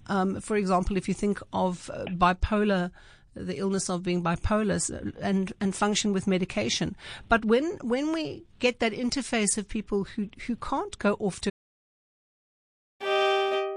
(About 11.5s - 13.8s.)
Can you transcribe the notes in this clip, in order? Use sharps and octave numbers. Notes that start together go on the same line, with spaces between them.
G4 D#5